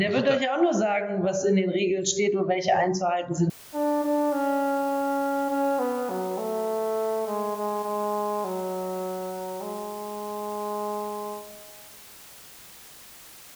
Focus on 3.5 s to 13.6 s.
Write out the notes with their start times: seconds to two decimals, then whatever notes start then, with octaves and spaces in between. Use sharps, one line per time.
3.74 D4
4.04 D4
4.32 C#4
5.50 C#4
5.79 B3
6.09 F#3
6.38 A3
7.27 G#3
7.56 G#3
7.85 G#3
8.44 F#3
9.61 G#3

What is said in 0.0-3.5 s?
Der wird euch auch nur sagen, was in den Regeln steht und welche einzuhalten sind